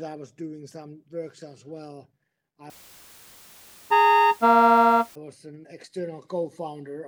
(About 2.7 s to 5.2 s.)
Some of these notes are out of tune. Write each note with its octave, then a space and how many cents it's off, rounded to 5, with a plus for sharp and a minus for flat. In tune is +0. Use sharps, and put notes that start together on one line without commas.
G#4 +0 A#5 -25
A#3 +0 F5 -35